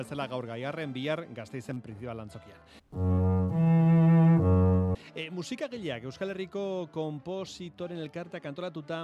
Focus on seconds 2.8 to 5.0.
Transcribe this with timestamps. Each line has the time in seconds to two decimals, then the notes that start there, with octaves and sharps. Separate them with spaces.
2.95 F#2
3.53 E3
4.41 F#2